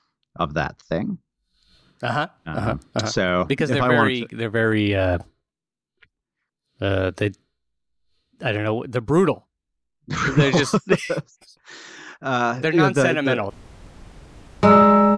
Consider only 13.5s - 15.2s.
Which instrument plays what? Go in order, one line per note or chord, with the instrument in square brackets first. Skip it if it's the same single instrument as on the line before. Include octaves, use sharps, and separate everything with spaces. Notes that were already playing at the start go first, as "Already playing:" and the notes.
[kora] G#3 [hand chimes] D5 A#5 E6